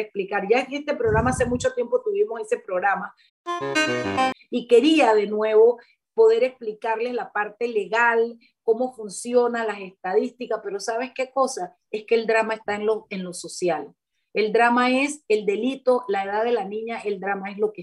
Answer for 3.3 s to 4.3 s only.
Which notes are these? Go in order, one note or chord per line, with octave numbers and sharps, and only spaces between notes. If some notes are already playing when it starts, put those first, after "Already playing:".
F4
C#3
D#4
B2
G2
C4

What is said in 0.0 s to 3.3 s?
a explicar. Ya en este programa, hace mucho tiempo tuvimos ese programa